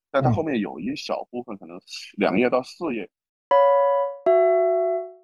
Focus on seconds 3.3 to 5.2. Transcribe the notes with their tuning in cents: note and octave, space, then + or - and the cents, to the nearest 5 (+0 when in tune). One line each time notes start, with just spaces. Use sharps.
C#5 +15 F5 +30 B5 +0
F#4 +0 E5 +25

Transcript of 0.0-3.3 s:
但他后面有一小部分，可能两页到四页，